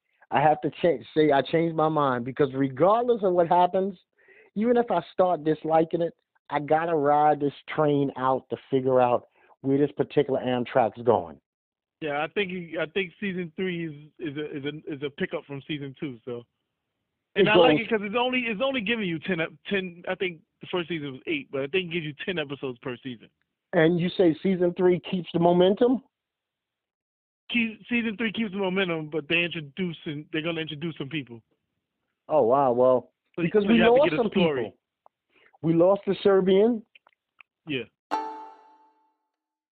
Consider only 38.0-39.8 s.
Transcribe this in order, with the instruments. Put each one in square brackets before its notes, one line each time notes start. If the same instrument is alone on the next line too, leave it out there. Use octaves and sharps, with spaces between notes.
[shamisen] D#4 G4 A4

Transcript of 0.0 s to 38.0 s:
I have to change. Say I changed my mind because regardless of what happens, even if I start disliking it, I gotta ride this train out to figure out where this particular Amtrak's going. Yeah, I think he, I think season three is is a is a is a pickup from season two. So, and I like it because it's only it's only giving you 10, ep- 10 I think the first season was eight, but I think it gives you ten episodes per season. And you say season three keeps the momentum? Keep, season three keeps the momentum, but they introducing they're gonna introduce some people. Oh wow, well because so we you have to lost some story. people. We lost the Serbian. Yeah.